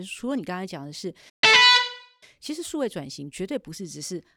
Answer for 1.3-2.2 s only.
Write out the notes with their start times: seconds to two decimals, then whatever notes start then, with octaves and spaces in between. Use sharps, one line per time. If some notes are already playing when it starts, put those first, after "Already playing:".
1.45 A4
1.54 B4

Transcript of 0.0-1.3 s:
除了你刚才讲的是，